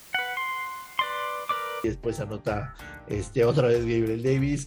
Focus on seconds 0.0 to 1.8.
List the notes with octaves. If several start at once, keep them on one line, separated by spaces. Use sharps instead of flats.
B4 F#5
C6
B4 D5 C6
A#4 B4 D5 D6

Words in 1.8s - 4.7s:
después anota este, otra vez Gabriel Davis